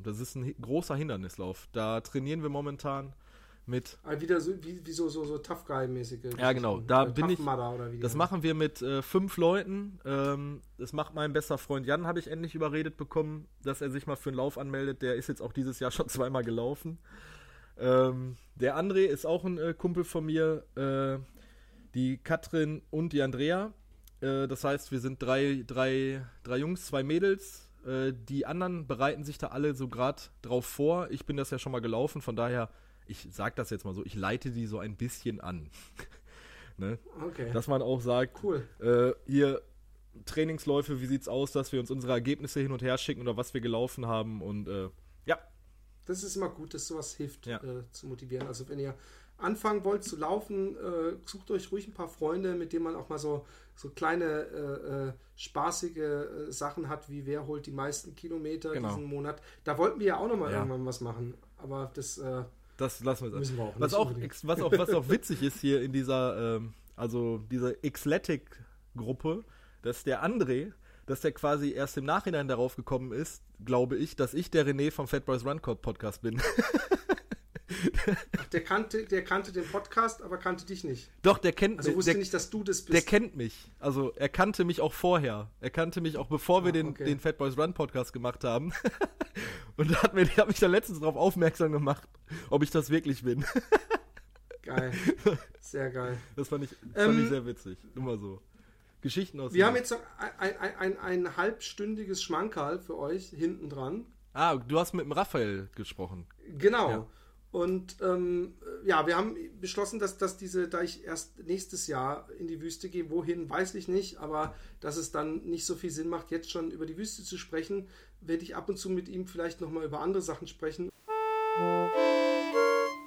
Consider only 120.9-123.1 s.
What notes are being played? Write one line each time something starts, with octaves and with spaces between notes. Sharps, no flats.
A4
F3
D4 E4 C5
A#4 C#5 C6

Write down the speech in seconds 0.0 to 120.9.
Das ist ein großer Hindernislauf. Da trainieren wir momentan mit. Ah, wieder so, wie, wie so, so, so Tough Guy-mäßige. Ja, genau. Da äh, bin ich. das machen wir mit äh, fünf Leuten. Ähm, das macht mein bester Freund Jan, habe ich endlich überredet bekommen, dass er sich mal für einen Lauf anmeldet. Der ist jetzt auch dieses Jahr schon zweimal gelaufen. Ähm, der André ist auch ein äh, Kumpel von mir. Äh, die Katrin und die Andrea. Äh, das heißt, wir sind drei, drei, drei Jungs, zwei Mädels. Äh, die anderen bereiten sich da alle so gerade drauf vor. Ich bin das ja schon mal gelaufen, von daher, ich sag das jetzt mal so, ich leite die so ein bisschen an. ne? Okay. Dass man auch sagt, cool. Äh, hier Trainingsläufe, wie sieht's aus, dass wir uns unsere Ergebnisse hin und her schicken oder was wir gelaufen haben und äh, das ist immer gut, dass sowas hilft ja. äh, zu motivieren. Also wenn ihr anfangen wollt zu laufen, äh, sucht euch ruhig ein paar Freunde, mit denen man auch mal so, so kleine äh, äh spaßige äh, Sachen hat, wie wer holt die meisten Kilometer genau. diesen Monat. Da wollten wir ja auch noch mal ja. irgendwann was machen. Aber das, äh, das lassen wir, müssen wir auch was auch, was auch Was auch witzig ist hier in dieser, ähm, also dieser Xletic-Gruppe, dass der André dass der quasi erst im Nachhinein darauf gekommen ist, glaube ich, dass ich der René vom Fat Boys Run Podcast bin. Ach, der kannte, der kannte den Podcast, aber kannte dich nicht. Doch, der kennt mich. Also wusste der, nicht, dass du das bist. Der kennt mich. Also er kannte mich auch vorher. Er kannte mich auch bevor wir ah, den, okay. den Fat Boys Run Podcast gemacht haben. Und da hat, mir, hat mich dann letztens darauf aufmerksam gemacht, ob ich das wirklich bin. Geil. Sehr geil. Das fand ich, das fand ich ähm, sehr witzig. Mal so. Geschichten aus. Wir haben jetzt ein, ein, ein, ein halbstündiges Schmankerl für euch hinten dran. Ah, du hast mit dem Raphael gesprochen. Genau. Ja. Und ähm, ja, wir haben beschlossen, dass, dass diese, da ich erst nächstes Jahr in die Wüste gehe, wohin, weiß ich nicht, aber dass es dann nicht so viel Sinn macht, jetzt schon über die Wüste zu sprechen, werde ich ab und zu mit ihm vielleicht nochmal über andere Sachen sprechen.